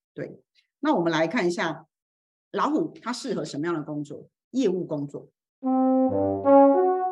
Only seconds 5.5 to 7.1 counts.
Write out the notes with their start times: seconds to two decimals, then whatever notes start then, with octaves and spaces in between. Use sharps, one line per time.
5.63 C4
6.09 G2
6.45 C#4
6.75 F#4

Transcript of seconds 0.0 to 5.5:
对，那我们来看一下老虎，它适合什么样的工作？业务工作。